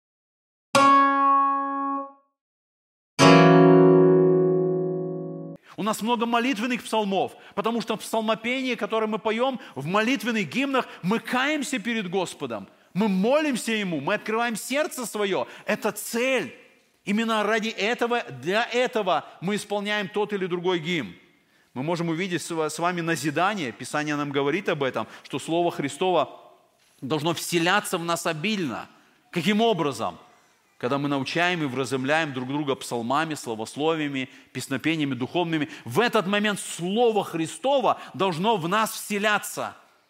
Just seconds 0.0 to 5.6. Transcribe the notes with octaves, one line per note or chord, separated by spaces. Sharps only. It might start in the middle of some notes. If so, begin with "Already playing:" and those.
C#4
E3 F#3 A#3 C#4 E4 A#4